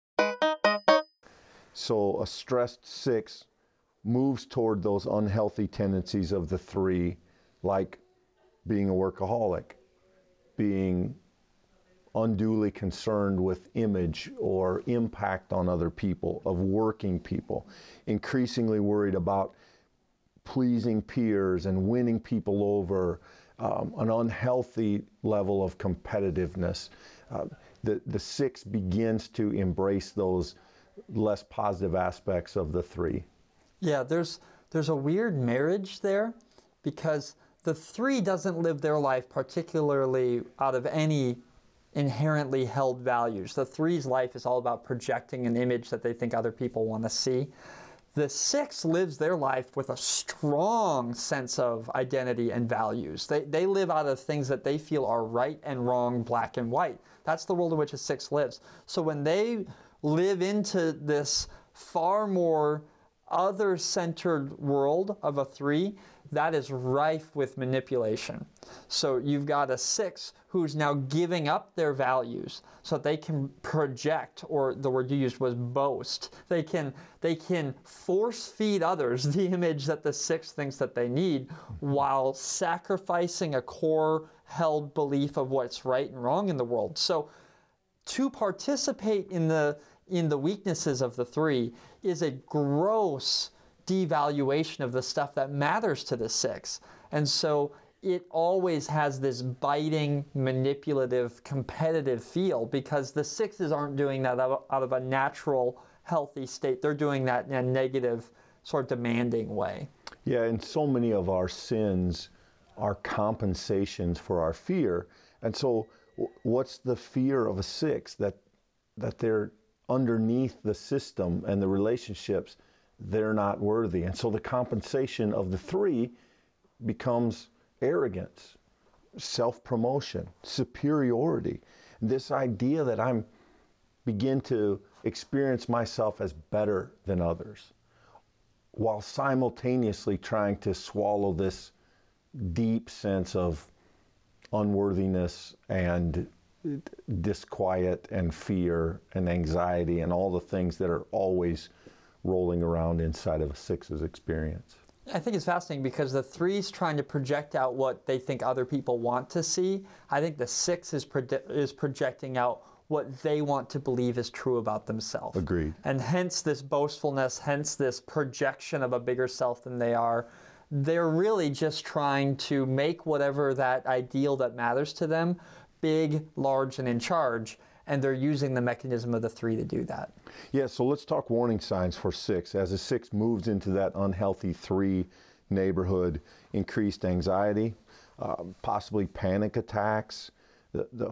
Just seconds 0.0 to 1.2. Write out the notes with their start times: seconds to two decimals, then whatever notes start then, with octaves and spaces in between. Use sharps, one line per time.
0.19 G#3 B4
0.42 D#4
0.64 G#3 D#5
0.88 D#4 C#5